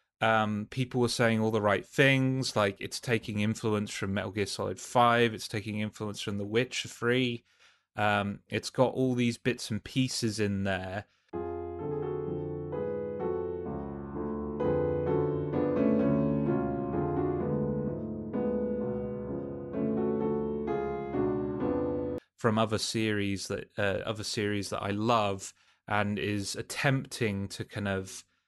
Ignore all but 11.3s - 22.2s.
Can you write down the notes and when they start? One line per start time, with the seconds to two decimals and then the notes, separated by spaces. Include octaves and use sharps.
11.33 F2 F3 F4 G#4
11.79 F2 D3 F3 A4
11.91 G#4
12.02 F#4 A4
12.27 F2 D3 F3
12.72 G#2 F3 G#4 B4
13.19 F2 F3 F#4 A4
13.66 C#2 C#3 F3
14.13 D2 D3 F3
14.59 F2 D3 F3 G#4 B4
15.06 F#2 D3 F3 F#4 A4
15.53 F#2 C#3 F3 B3 D4
15.76 A3 C#4
15.99 D2 D3 F3 A3 C#4
16.46 C#2 B2 C#4 F4
16.93 F2 D3 F3 F4 G#4
17.16 D4 F#4
17.39 D2 D3 F3 G#3 B3
17.87 G#2 F3 A3
18.33 D2 D3 F3 G#3 B3
18.80 C#2 B2
19.27 F#2 C#3 F3
19.73 F#2 D3 F3 A3 C#4
19.97 F#4 A4
20.20 D2 D3 F3 F#4 A4
20.67 C#2 C#3 F3 F4 G#4
21.13 C#2 B2 D4 F#4
21.60 F2 C#3 F3 B3 D4